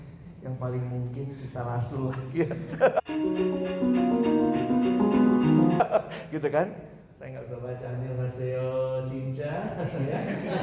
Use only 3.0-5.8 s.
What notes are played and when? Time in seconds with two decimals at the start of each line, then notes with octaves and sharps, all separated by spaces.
3.09 D#4
3.23 F#3
3.38 F#3
3.52 C#4
3.67 F#3
3.82 B3
3.97 F4
4.11 A#3
4.26 D#4
4.40 F4
4.55 B2
4.70 B3
4.85 F#3
5.00 G#3
5.14 B3
5.28 F#4
5.43 D#3
5.58 F3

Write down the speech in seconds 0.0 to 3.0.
Yang paling mungkin kisah rasul lagi